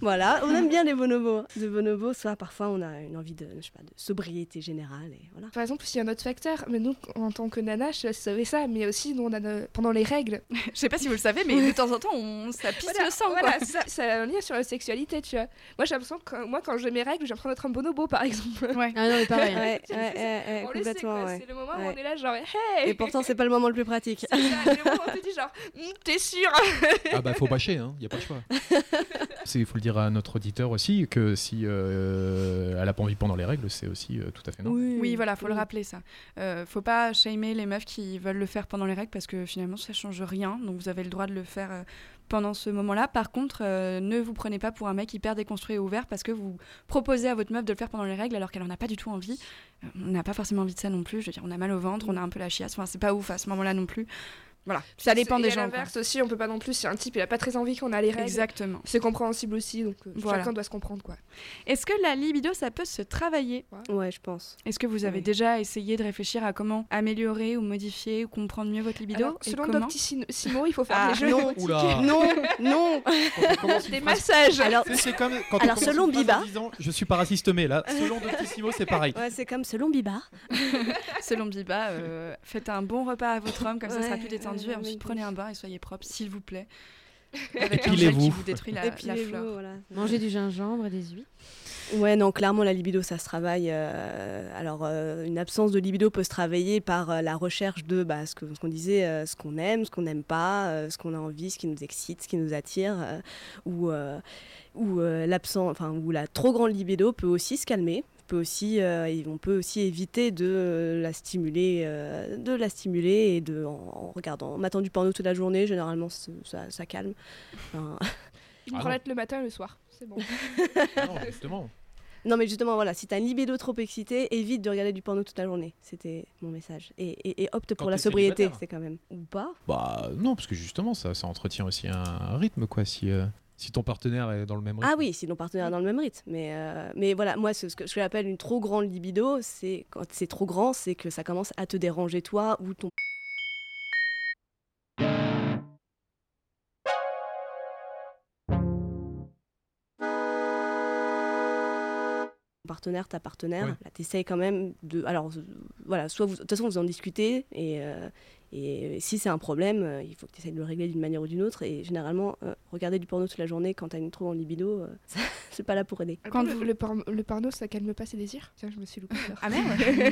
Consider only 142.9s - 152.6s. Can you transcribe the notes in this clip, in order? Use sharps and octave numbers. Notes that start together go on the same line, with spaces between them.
C#7
G7
A#6
C#2 A#2 D3 D#5
C5 C#5 D#5 F5 F#5 G#5
D#2 G#2 C#3 F3
B3 D#4 G#4 B4